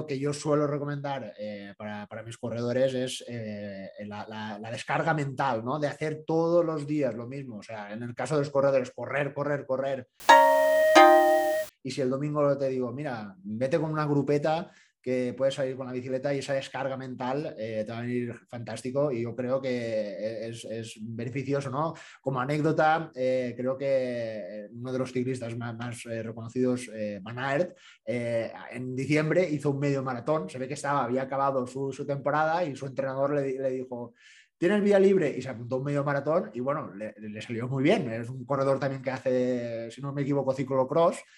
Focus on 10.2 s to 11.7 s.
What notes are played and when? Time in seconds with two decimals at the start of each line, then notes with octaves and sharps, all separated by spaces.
10.29 C#4 D#5 A#5
10.95 D#4 F4 G5